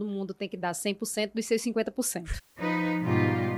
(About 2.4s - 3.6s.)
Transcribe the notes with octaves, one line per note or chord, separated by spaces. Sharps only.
F3 D#4 B4
G#2 B2 G3 D#4 F4 G4